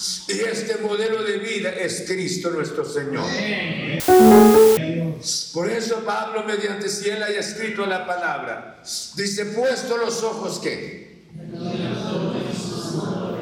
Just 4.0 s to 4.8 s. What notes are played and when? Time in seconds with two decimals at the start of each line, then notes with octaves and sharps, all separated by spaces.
4.08 F#4
4.20 A3
4.31 G#4
4.54 A4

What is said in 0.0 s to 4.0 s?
Y este modelo de vida es Cristo nuestro Señor.